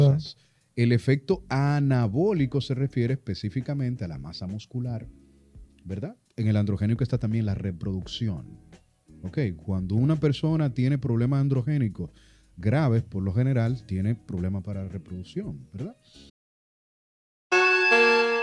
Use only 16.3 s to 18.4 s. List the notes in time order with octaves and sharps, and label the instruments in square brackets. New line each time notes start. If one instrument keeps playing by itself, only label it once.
[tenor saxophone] F#4 [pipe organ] A5 G#6
[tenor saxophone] A#3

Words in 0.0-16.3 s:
cosas. El efecto anabólico se refiere específicamente a la masa muscular, ¿verdad? En el androgénico está también la reproducción. ¿Ok? Cuando una persona tiene problemas androgénicos, graves, por lo general, tiene problemas para la reproducción, ¿verdad?